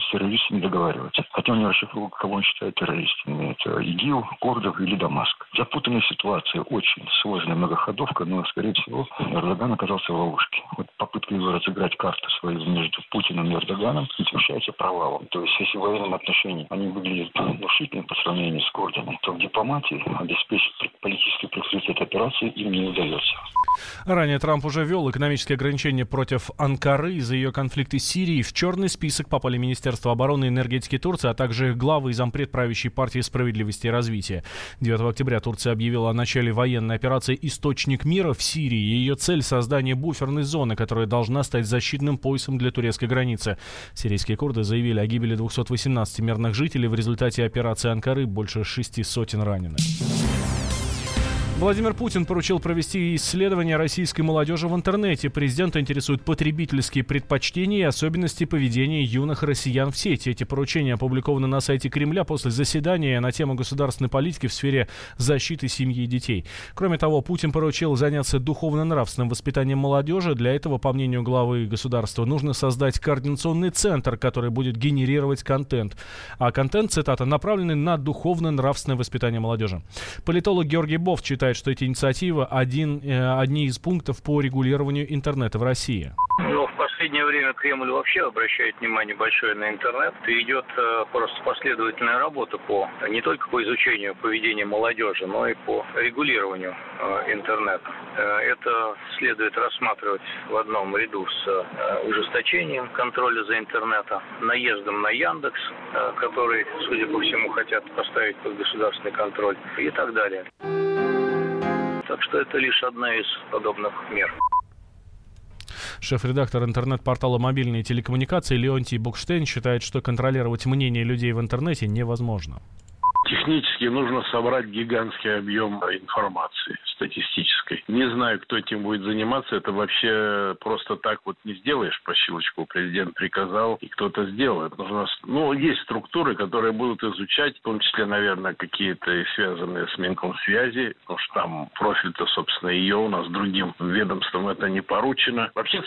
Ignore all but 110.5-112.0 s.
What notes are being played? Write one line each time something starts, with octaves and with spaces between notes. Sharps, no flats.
E3 G4
G#3 C4 F4 G#4
E3
G#3 C4 F4 G#4